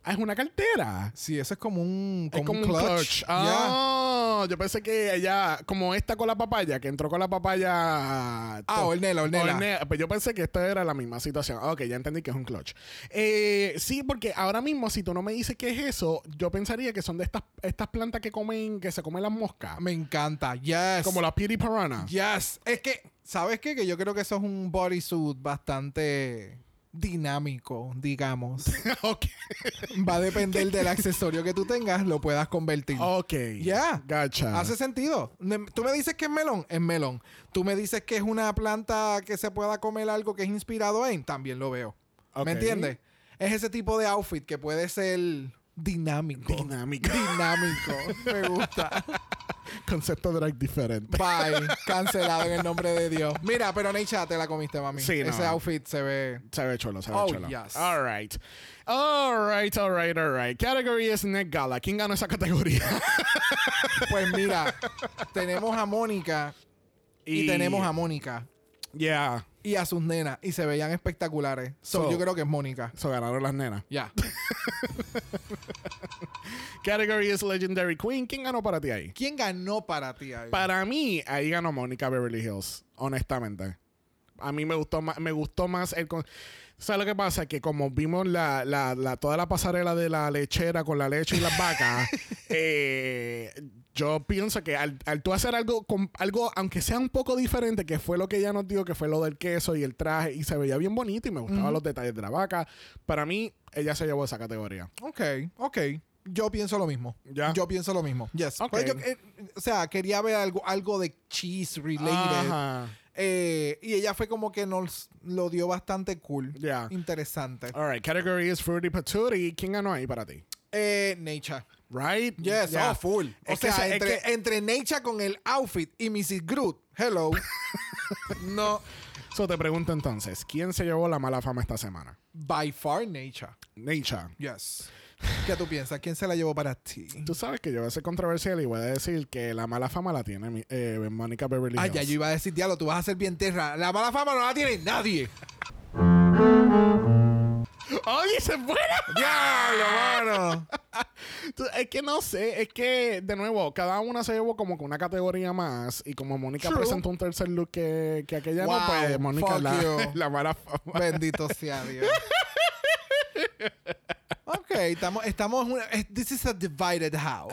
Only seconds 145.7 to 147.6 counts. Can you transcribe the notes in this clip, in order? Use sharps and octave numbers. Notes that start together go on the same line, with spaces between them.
F2 F3
A3 B3
G#3 A3
A#2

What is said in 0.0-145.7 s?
Ah, es una cartera. Sí, eso es como un, Es como un clutch. Yeah. Ah, yo pensé que ella, como esta con la papaya, que entró con la papaya. Ah, Ornella, Ornella. Ornella. Pues yo pensé que esta era la misma situación. Ah, Ok, ya entendí que es un clutch. Eh, sí, porque ahora mismo, si tú no me dices qué es eso, yo pensaría que son de estas, estas plantas que comen, que se comen las moscas. Me encanta. Yes. Como la Piri Piranha. Yes. Es que, ¿sabes qué? Que yo creo que eso es un bodysuit bastante dinámico, digamos. ok. Va a depender del accesorio que tú tengas, lo puedas convertir. Ok. Ya. Gacha. Hace sentido. Tú me dices que es melón, es melón. Tú me dices que es una planta que se pueda comer algo que es inspirado en, también lo veo. ¿Me entiendes? Es ese tipo de outfit que puede ser dinámico. Dinámico. Dinámico. me gusta. Concepto drag diferente. Bye. Cancelado en el nombre de Dios. Mira, pero Neisha, te la comiste, mami. Sí, no. Ese outfit se ve. Se ve chulo, se ve Oh, chulo. yes. All right. All right, all right, all right. Category es Net Gala. ¿Quién ganó esa categoría? Pues mira, tenemos a Mónica y, tenemos a Mónica Yeah. Y a sus nenas y se veían espectaculares. So, So- yo creo que es Mónica. So ganaron las nenas. Ya. Category es Legendary Queen. ¿Quién ganó para ti ahí? ¿Quién ganó para ti ahí? Para mí, ahí ganó Mónica Beverly Hills, honestamente. A mí me gustó más, me gustó más el... con- ¿Sabes lo que pasa? Que como vimos la, la- la- toda la pasarela de la lechera con la leche y las vacas, eh, yo pienso que al, al tú hacer algo, con, algo, aunque sea un poco diferente, que fue lo que ella nos dijo, que fue lo del queso y el traje, y se veía bien bonito y me gustaban los detalles de la vaca, para mí, ella se llevó esa categoría. Ok, ok. Yo pienso lo mismo. Ya. Yo pienso lo mismo. Yes. Ok. Pues yo, eh, o sea, quería ver algo, algo de cheese related. Ajá. Eh, y ella fue como que nos lo dio bastante cool. Ya. Interesante. All right, category is Fruity Patootie. ¿Quién ganó ahí para ti? Eh, Nature. Right? Yes, Yeah. oh, full. O Es que sea, se- es entre, que- entre Nature con el outfit y Mrs. Groot. Hello. no. So te pregunto entonces, ¿quién se llevó la mala fama esta semana? By far Nature. Nature. Yes. ¿Qué tú piensas? ¿Quién se la llevó para ti? Tú sabes que yo voy a ser controversial y voy a decir que la mala fama la tiene eh, Mónica Beverly Ah, Hills. ya yo iba a decir, diablo, tú vas a ser bien tierra. La mala fama no la tiene nadie.